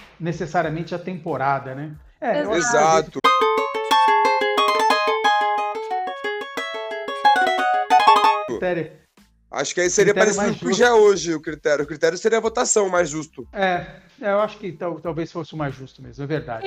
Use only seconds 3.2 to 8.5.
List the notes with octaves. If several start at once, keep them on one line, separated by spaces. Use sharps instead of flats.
C5 C6 D#6
A4
C#5
A4
C5 A5 C#6
G#4
C5
G#4
D#5 C#6
C6
A4 A5
D#5 G#5 C6
A4
D#5 G#5 C6
G#4
D#5
A4
F#4
C#5
G#4
C#5
C#5 E5
A4
G#4
C#5
C5 G#5
F#5
F#4
E5
C#5 D#5 F#5
G#4
D#5 F#5 A5
G#5 C6
G#4 A5 C#6
C6 D#6
D#5 A5 C#6